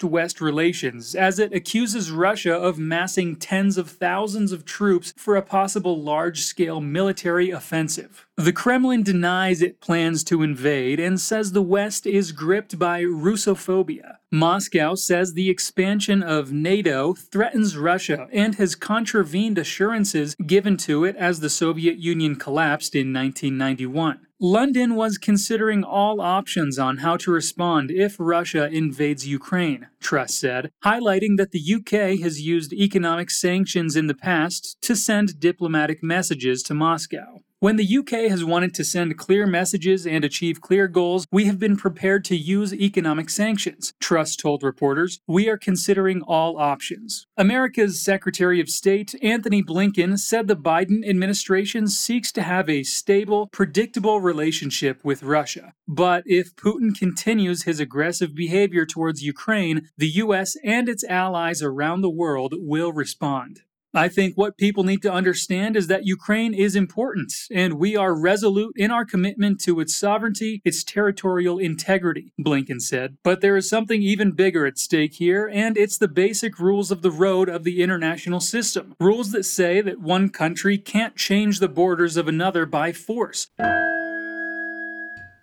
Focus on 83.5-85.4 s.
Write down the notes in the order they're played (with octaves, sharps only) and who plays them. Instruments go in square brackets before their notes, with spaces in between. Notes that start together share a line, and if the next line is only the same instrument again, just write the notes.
[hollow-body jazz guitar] A3 E4 [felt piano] F5 G6 [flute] G#6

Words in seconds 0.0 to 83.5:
West relations as it accuses Russia of massing tens of thousands of troops for a possible large scale military offensive. The Kremlin denies it plans to invade and says the West is gripped by Russophobia. Moscow says the expansion of NATO threatens Russia and has contravened assurances given to it as the Soviet Union collapsed in 1991. London was considering all options on how to respond if Russia invades Ukraine, Truss said, highlighting that the UK has used economic sanctions in the past to send diplomatic messages to Moscow. When the UK has wanted to send clear messages and achieve clear goals, we have been prepared to use economic sanctions, Truss told reporters. We are considering all options. America's Secretary of State, Antony Blinken, said the Biden administration seeks to have a stable, predictable relationship with Russia. But if Putin continues his aggressive behavior towards Ukraine, the US and its allies around the world will respond. I think what people need to understand is that Ukraine is important, and we are resolute in our commitment to its sovereignty, its territorial integrity, Blinken said. But there is something even bigger at stake here, and it's the basic rules of the road of the international system. Rules that say that one country can't change the borders of another by force.